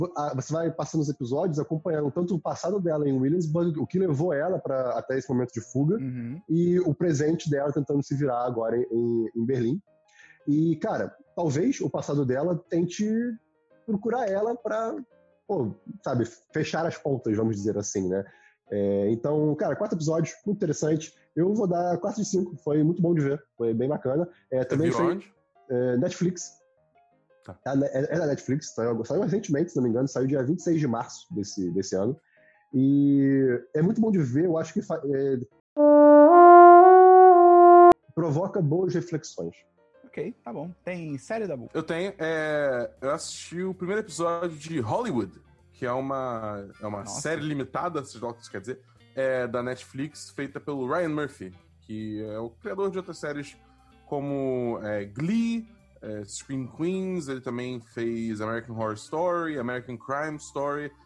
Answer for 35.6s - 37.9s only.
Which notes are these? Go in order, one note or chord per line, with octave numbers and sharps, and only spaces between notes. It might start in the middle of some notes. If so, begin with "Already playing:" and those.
D4
F4
F#4
F4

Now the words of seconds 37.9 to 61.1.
provoca boas reflexões. Ok, tá bom. Tem série da Bu. Eu tenho. é, eu assisti o primeiro episódio de Hollywood, que é uma, é uma Nossa. série limitada, seja lá o que isso quer dizer, é, da Netflix, feita pelo Ryan Murphy, que é o criador de outras séries como é, Glee, é, Scream Queens, ele também fez American Horror Story, American Crime Story.